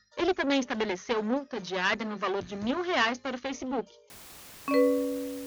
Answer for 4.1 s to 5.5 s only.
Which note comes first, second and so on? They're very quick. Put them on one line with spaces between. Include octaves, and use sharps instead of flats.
C#4 D5 B4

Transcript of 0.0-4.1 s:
Ele também estabeleceu multa diária no valor de mil reais para o Facebook,